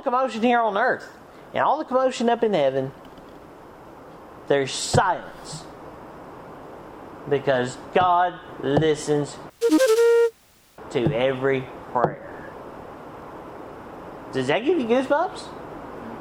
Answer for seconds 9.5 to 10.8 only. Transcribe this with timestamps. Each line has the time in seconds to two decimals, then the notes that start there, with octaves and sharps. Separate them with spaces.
9.62 A#4
9.71 D#4
9.79 C5
9.88 A4
9.96 A#4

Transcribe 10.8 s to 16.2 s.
to every prayer. Does that give you goosebumps?